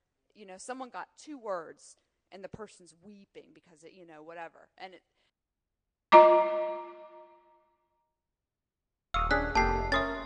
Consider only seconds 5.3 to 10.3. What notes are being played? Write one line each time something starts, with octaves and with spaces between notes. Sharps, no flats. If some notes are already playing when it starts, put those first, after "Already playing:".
F4 D#5 A#5 D6
D#1 F5 C#6 D#6 E6
C#4 D4 G#4 F#6 B6
F1 A#3 G4 A4 A5 C7
C#4 A#4 E5 C6 D#6 A6